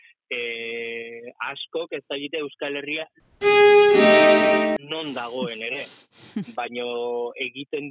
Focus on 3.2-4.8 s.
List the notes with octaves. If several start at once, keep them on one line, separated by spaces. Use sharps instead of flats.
G#4
A3 D#4 G4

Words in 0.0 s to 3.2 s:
e, askok ez da Euskal Herria